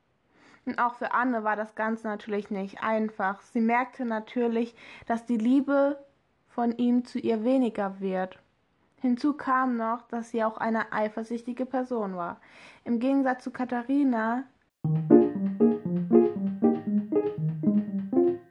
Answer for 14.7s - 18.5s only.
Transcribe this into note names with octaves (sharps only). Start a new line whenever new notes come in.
D#3
A#3 D4 F4 G#4
G3
A#3 D#4 G#4
F3
A#3 F4 G#4
G3
A#3 D#4 G4
G#3
D#4 G#4
D#3
G#3 D#4
G3
C4 F4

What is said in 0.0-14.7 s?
Und auch für Anne war das Ganze natürlich nicht einfach. Sie merkte natürlich, dass die Liebe von ihm zu ihr weniger wird. Hinzu kam noch, dass sie auch eine eifersüchtige Person war. Im Gegensatz zu Katharina,